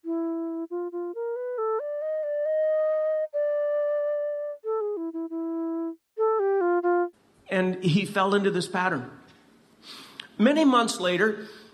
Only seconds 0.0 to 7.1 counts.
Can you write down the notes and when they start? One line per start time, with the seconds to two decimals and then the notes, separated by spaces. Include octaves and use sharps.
0.05 E4
0.71 F4
0.92 F4
1.15 A#4
1.36 B4
1.58 A4
1.80 D5
2.02 D#5
2.23 D5
2.46 D#5
3.33 D5
4.64 A4
4.81 G#4
4.97 E4
5.13 E4
5.30 E4
6.18 A4
6.39 G4
6.61 F4
6.83 F4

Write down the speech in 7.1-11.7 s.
And he fell into this pattern. Many months later,